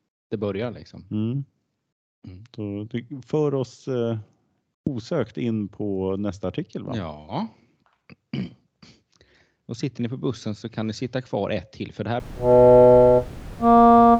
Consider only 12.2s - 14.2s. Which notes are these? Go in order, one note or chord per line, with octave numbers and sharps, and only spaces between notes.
B2
A#3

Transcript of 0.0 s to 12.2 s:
det börjar liksom. Mm. Mm. Så det för oss eh, osökt in på nästa artikel va? Ja. Och sitter ni på bussen så kan ni sitta kvar ett till för det här